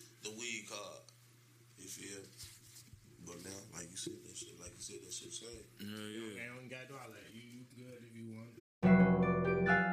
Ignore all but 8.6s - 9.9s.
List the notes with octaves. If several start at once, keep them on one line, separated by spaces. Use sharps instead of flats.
F1 F#3 F#4 B4 E5 C7
C#4
D5
G4 D7
F5 G#5 E6 F#6 A6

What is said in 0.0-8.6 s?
the weed card. You feel? But now, like you said, that shit, like you said, that shit same. Yeah, yeah. Man, you got to all that. You, you good if you want.